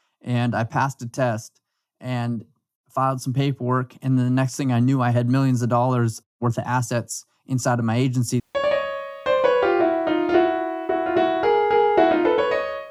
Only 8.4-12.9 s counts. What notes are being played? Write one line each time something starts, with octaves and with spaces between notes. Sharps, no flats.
C#5
D5
C#5 D#5
C5 D5
B4 C#5
F4 G4
E4 F#4
D#4 F4
F4
E4 F#4
E4 F#4
F4
E4 F#4
G#4 A#4
G#4 A#4
E4 F#4
D#4 F4
A4 B4
B4 C#5
C#5 D#5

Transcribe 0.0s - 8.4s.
and I passed a test and filed some paperwork. And the next thing I knew, I had millions of dollars worth of assets inside of my agency